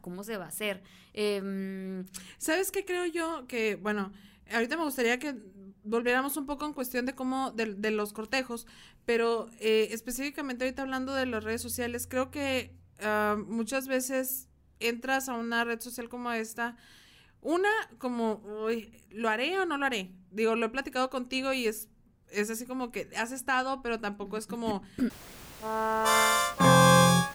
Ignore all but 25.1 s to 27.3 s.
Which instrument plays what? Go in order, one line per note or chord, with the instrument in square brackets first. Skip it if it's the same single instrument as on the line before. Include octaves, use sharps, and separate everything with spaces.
[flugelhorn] A3
[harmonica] C5 D5 F5
[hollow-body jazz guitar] F2 C3 [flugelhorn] C5 [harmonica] C#5 G#5 D6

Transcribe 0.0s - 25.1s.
¿Cómo se va a hacer? Em, ¿Sabes qué creo yo? Que, bueno, ahorita me gustaría que volviéramos un poco en cuestión de cómo, de, los cortejos, pero eh, específicamente ahorita hablando de las redes sociales, creo que ah, muchas veces entras a una red social como esta, una, como, ¿lo haré o no lo haré? Digo, lo he platicado contigo y es, es así como que has estado, pero tampoco es como,